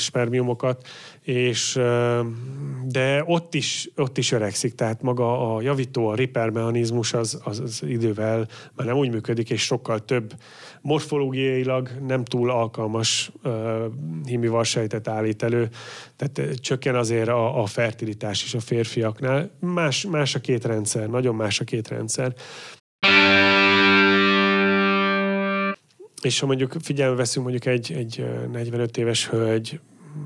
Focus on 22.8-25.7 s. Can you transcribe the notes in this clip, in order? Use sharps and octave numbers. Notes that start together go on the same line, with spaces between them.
G3 D4